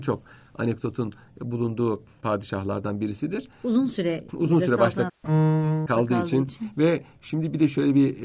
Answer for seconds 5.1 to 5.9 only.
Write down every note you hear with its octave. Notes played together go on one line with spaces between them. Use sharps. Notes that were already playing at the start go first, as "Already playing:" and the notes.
D#3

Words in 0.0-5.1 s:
çok anekdotun bulunduğu padişahlardan birisidir. Uzun süre uzun süre başta